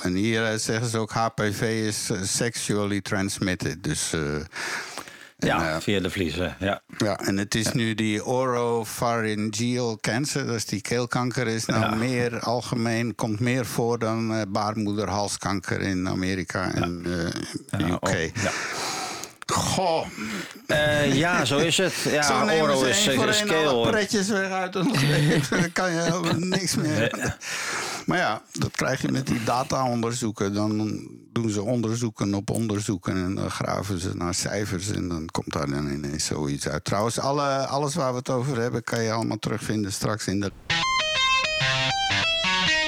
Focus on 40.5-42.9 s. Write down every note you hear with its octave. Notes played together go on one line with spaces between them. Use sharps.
E3
C6
D#5
C5
D#5
C3
G5
G2
E5
F#3
D#4